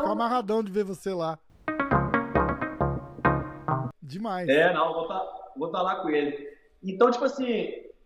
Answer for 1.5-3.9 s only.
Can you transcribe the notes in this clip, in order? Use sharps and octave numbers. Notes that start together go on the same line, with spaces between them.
D#4
C#4
C#2 C#3 F3 G#3 C4
A#3 C#4
C#2 C#3 F3 D#4
C#4
C4 D#4
C#2 C#3 F3
C#2 C#3 F3 C4 D#4
C3 D#3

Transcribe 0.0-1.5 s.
ficar amarradão de ver você lá.